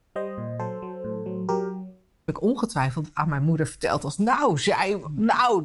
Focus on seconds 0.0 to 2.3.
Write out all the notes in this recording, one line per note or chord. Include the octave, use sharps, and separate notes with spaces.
G3 C5 D#5
A#2
F#3 A4 C5
F#3
A2
F#3
F#3 G4 A#4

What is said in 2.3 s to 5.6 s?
ik ongetwijfeld aan mijn moeder verteld als... nou, zij, nou,